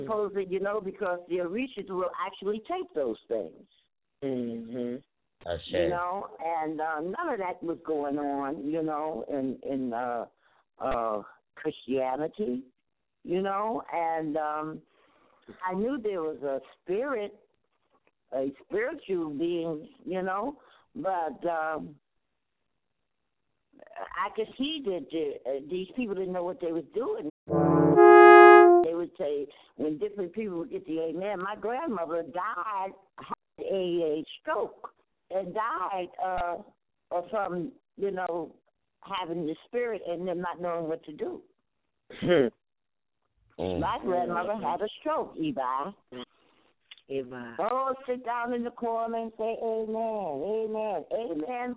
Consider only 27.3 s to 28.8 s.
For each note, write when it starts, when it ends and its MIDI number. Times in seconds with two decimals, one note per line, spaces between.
27.50 27.96 42
27.50 27.96 50
27.50 27.96 52
27.96 28.81 65
27.96 28.66 68